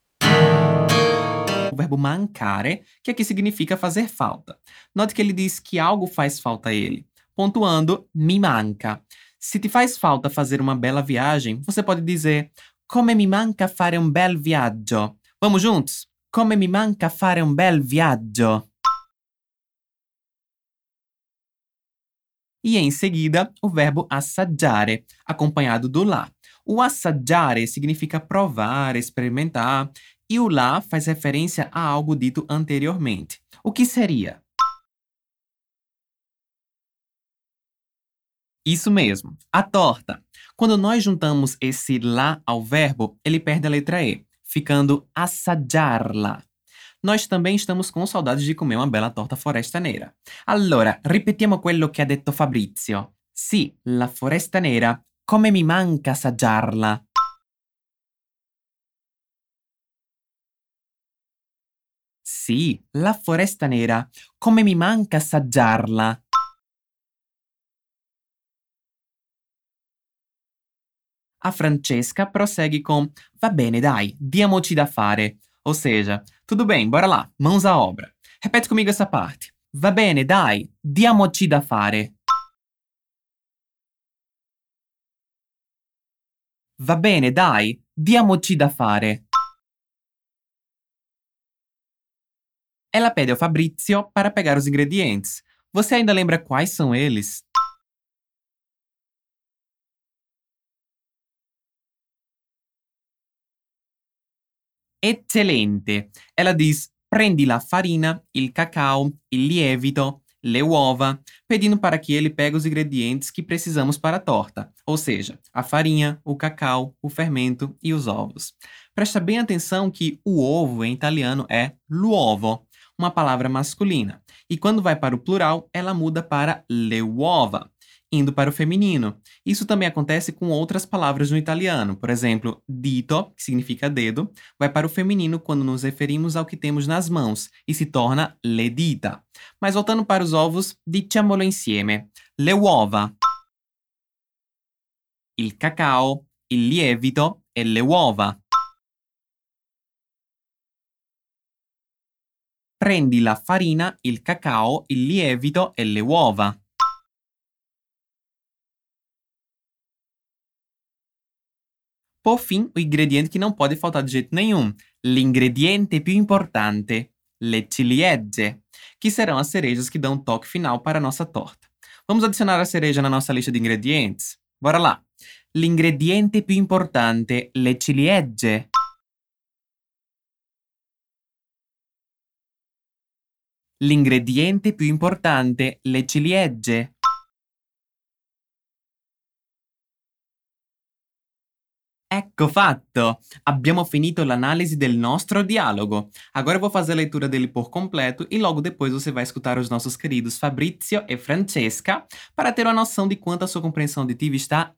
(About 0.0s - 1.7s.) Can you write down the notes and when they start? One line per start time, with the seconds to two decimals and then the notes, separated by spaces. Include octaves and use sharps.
0.21 E2 A2 D3 D#3 G#3 B5
0.89 A2 A#3 D#4 A#4 C#5
1.47 G3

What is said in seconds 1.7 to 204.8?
o verbo mancare, que aqui significa fazer falta. Note que ele diz que algo faz falta a ele, pontuando mi manca. Se te faz falta fazer uma bela viagem, você pode dizer: Come mi manca fare un bel viaggio. Vamos juntos? Come mi manca fare un bel viaggio. E em seguida o verbo assaggiare, acompanhado do lá. O assaggiare significa provar, experimentar, e o lá faz referência a algo dito anteriormente. O que seria? Isso mesmo, a torta. Quando nós juntamos esse lá ao verbo, ele perde a letra E, ficando assaggiarla. Nós também estamos com saudades de comer uma bela torta foresta nera. Allora, ripetiamo quello che ha detto Fabrizio. Sì, la foresta nera. Come mi manca assaggiarla. Sì, la foresta nera. Come mi manca assaggiarla. A Francesca prossegue com: Va bene, dai, diamoci da fare. Ou seja, tudo bem, bora lá, mãos à obra. Repete comigo essa parte. Va bene, dai, diamoci da fare. Va bene, dai, diamoci da fare. Ela pede ao Fabrizio para pegar os ingredientes. Você ainda lembra quais são eles? Eccellente! Ela diz: prendi la farina, il cacao, il lievito, le uova, pedindo para que ele pegue os ingredientes que precisamos para a torta, ou seja, a farinha, o cacau, o fermento e os ovos. Presta bem atenção que o ovo em italiano é l'uovo, uma palavra masculina, e quando vai para o plural, ela muda para le uova indo para o feminino. Isso também acontece com outras palavras no italiano. Por exemplo, dito, que significa dedo, vai para o feminino quando nos referimos ao que temos nas mãos e se torna le dita. Mas voltando para os ovos, diciamolo insieme. Le uova, il cacao, il lievito e le uova. Prendi la farina, il cacao, il lievito e le uova. Por fim, o ingrediente que não pode faltar de jeito nenhum: l'ingrediente più importante, le ciliegie, que serão as cerejas que dão um toque final para a nossa torta. Vamos adicionar a cereja na nossa lista de ingredientes? Bora lá! L'ingrediente più importante, le ciliegie. L'ingrediente più importante, le ciliegie. Ecco fatto! Abbiamo finito l'análise del nostro diálogo. Agora vou fazer a leitura dele por completo e logo depois você vai escutar os nossos queridos Fabrizio e Francesca para ter uma noção de quanto a sua compreensão auditiva está